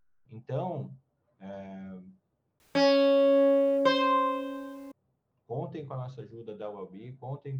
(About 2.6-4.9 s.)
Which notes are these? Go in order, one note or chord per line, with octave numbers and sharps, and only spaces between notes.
C#4
C5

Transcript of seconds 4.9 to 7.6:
contem com a nossa ajuda da UAB, contem